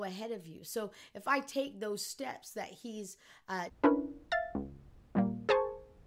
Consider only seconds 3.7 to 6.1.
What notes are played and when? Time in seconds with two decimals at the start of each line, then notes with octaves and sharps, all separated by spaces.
3.84 C#4 D4 E4 A#4 B4
4.32 E5 F5 A6
4.55 C#2
5.15 A#2 G3 A#3
5.49 G#4 A#4 C5 G#5 A5 C#6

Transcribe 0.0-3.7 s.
ahead of you." So if I take those steps that he's uh,